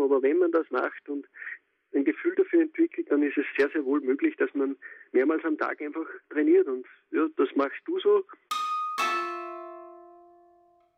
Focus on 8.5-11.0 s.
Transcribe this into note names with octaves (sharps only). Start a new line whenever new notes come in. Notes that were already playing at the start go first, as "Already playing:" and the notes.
D#6
F4 A4 E5 C#6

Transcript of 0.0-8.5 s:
Aber wenn man das macht und ein Gefühl dafür entwickelt, dann ist es sehr, sehr wohl möglich, dass man mehrmals am Tag einfach trainiert. Und ja, das machst du so.